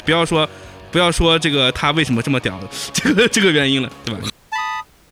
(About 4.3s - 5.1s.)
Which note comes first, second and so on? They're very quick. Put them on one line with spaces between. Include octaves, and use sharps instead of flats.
A5 B5 D#6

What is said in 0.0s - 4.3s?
不要说，不要说这个他为什么这么屌，这个这个原因了，对吧？